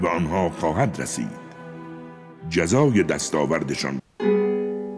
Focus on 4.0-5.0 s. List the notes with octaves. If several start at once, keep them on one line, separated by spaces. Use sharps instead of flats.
G3 B3 G#4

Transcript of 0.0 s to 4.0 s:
به آنها خواهد رسید. جزای دستاوردشان